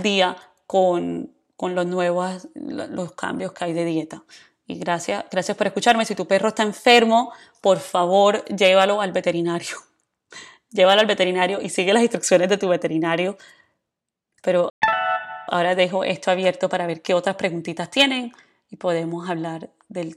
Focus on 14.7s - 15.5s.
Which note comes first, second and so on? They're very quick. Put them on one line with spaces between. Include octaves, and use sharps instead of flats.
A5 E5 F#5